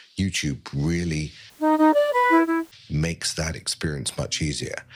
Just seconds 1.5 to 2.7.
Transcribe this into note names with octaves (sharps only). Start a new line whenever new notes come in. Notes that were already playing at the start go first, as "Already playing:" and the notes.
D#4
D#4
D5
B4
E4
E4